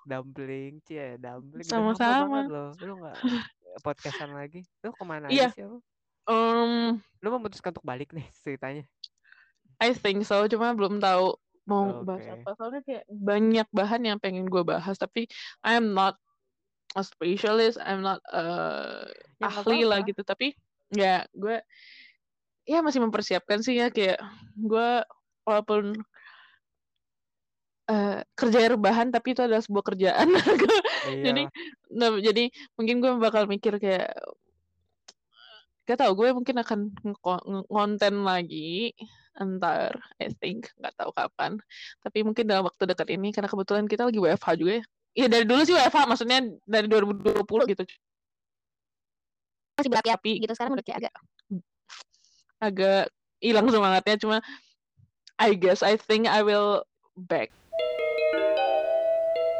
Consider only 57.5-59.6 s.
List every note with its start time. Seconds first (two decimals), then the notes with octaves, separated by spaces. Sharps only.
57.73 E5
57.79 B4 D#5
57.99 A#4 D#5
58.18 A#4 D#5
58.33 E4
58.38 G4 D#5
58.57 C#5 G5
58.67 E5
58.75 D#5
58.83 E5
59.36 B4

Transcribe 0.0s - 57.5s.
dumpling, cie, dumpling Sama-sama. loh. Lu nggak podcastan lagi? Lu ke mana Iya, sih lu? um, Lu memutuskan untuk balik nih ceritanya. I think so, cuma belum tahu mau bahas Oke. apa. Soalnya kayak banyak bahan yang pengen gue bahas, tapi I am not a specialist, I'm not uh, Ya nggak ahli lah gitu. Tapi ya gue ya masih mempersiapkan sih ya kayak gue walaupun eh, kerja rebahan tapi itu adalah sebuah kerjaan. jadi Iya, nah, jadi mungkin gue bakal mikir kayak Gak tau, gue mungkin akan ngonten lagi entar, I think, nggak tahu kapan. Tapi mungkin dalam waktu dekat ini, karena kebetulan kita lagi WFH juga ya. Iya dari dulu sih WFH, maksudnya dari 2020 gitu. Masih berapi-api gitu, sekarang udah kayak agak agak hilang semangatnya, cuma I guess I think I will back